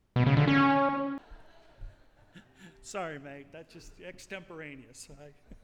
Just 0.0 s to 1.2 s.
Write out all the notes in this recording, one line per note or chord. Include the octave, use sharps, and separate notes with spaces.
B2
C#3
D3
C#4